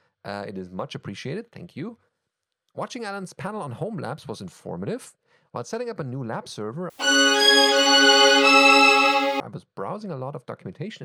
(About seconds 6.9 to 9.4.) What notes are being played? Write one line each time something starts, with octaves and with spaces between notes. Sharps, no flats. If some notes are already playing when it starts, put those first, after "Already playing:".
C#4 G#4 F#6
G#6
F#6
E6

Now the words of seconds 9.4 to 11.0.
I was browsing a lot of documentation